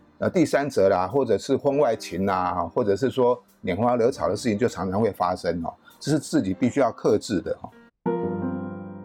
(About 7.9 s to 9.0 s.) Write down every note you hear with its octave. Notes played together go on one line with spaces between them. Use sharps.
F3 A#4
G2
C4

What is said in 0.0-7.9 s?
呃第三者啦，或者是婚外情啦，或者是说。拈花惹草的事情就常常会发生哦，这是自己必须要克制的哈。